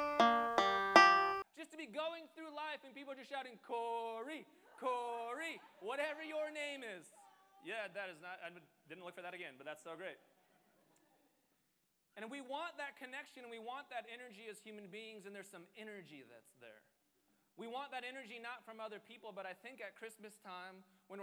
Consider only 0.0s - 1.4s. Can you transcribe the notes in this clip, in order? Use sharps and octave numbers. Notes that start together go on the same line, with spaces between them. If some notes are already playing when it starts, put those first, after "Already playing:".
Already playing: D4
A#3
G3
F3 G4